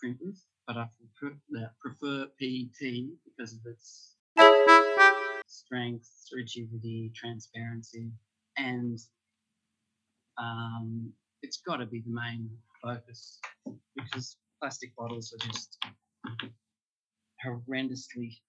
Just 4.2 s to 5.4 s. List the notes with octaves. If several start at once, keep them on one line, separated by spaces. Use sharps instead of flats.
E4 G#4 C#5 E5 A5
E4
G4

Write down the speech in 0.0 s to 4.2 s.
print with, but I prefer, uh, PET because of its